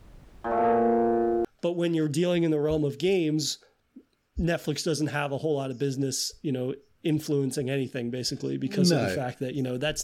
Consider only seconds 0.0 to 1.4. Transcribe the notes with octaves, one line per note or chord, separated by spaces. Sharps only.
A#2
A3
B2
A#2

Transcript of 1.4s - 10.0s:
but when you're dealing in the realm of games, Netflix doesn't have a whole lot of business, you know, influencing anything basically because no. of the fact that you know that's